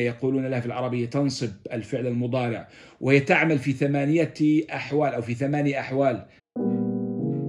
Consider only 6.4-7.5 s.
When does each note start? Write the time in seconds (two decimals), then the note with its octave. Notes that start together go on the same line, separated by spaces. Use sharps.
6.56 A#2 G3 B3
7.19 C#3 E3 A#3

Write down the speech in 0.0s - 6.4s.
يقولون لها في العربية تنصب الفعل المضارع وهي تعمل في ثمانية أحوال أو في ثمانية أحوال.